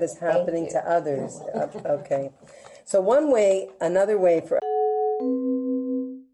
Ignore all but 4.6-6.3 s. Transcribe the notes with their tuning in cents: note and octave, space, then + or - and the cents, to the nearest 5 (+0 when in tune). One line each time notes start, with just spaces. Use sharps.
A4 -45 F#5 +0
C4 +0 B4 -5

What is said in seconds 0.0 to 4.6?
is happening to others. Okay. So, one way, another way for